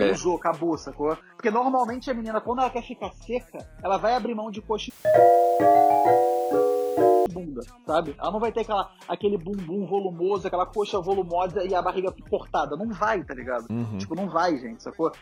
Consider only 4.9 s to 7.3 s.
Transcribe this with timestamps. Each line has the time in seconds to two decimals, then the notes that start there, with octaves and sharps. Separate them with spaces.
5.05 D#5
5.14 F4 B4 D5 F5
5.60 D#4 G#4 D5 F5
5.75 F#5
5.90 G#5
6.05 F4 B4 D5 F#5
6.51 D4 G#4 B4
6.97 D#4 F#4 A#4 D5 F5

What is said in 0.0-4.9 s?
É. Usou, acabou, sacou? Porque normalmente a menina, quando ela quer ficar seca, ela vai abrir mão de coxa